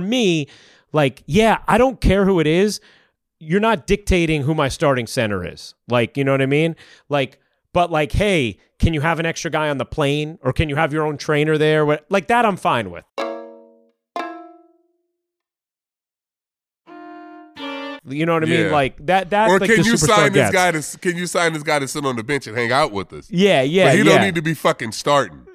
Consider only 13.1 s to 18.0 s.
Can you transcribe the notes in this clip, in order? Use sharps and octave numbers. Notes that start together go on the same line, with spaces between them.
A#3 E4 C#5
E4 F4
D#4 F4
C#4 D4 A#4 D5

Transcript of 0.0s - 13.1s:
me, like yeah, I don't care who it is. You're not dictating who my starting center is. Like, you know what I mean? Like, but like, hey, can you have an extra guy on the plane, or can you have your own trainer there? What like that? I'm fine with.